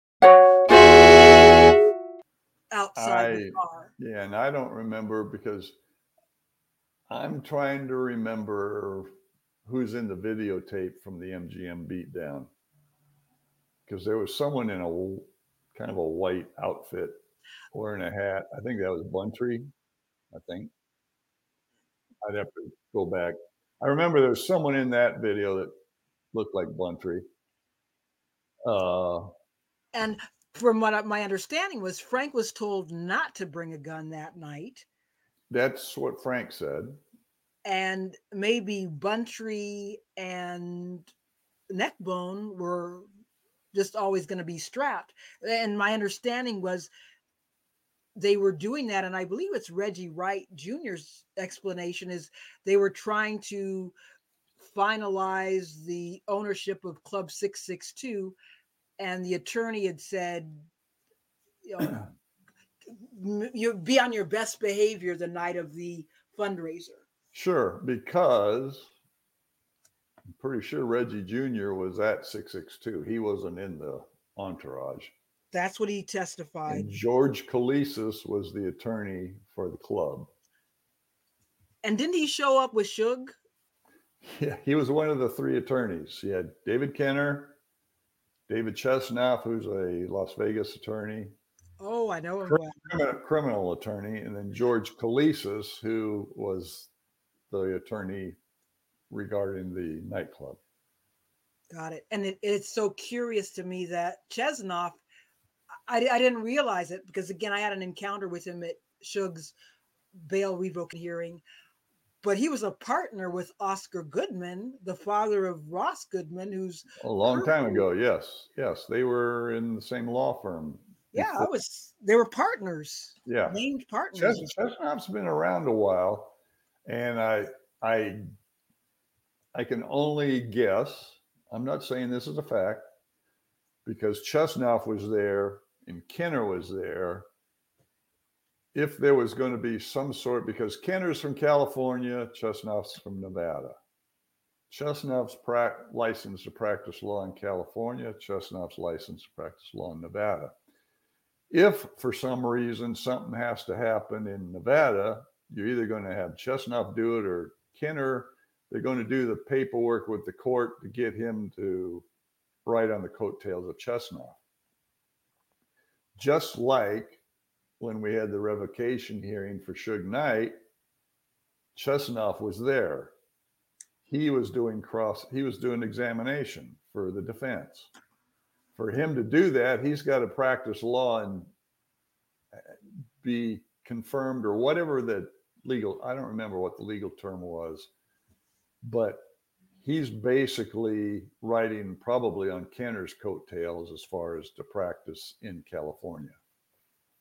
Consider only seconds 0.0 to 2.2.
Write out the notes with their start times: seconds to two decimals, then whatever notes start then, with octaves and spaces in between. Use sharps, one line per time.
0.22 F#4 C#5 F#5
0.70 E2 F4 F#4 G#4 C5 E5 G#5